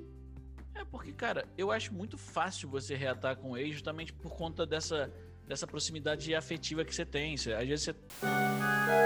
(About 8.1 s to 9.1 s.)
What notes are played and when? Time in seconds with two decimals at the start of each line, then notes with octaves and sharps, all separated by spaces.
8.23 C#2 D4 G4 F#5
8.60 G#4 F#6
8.87 A#4 E5 F#5 G#5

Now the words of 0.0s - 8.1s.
É porque, cara, eu acho muito fácil você reatar com o ex justamente por conta dessa, dessa proximidade afetiva que você tem. Às vezes você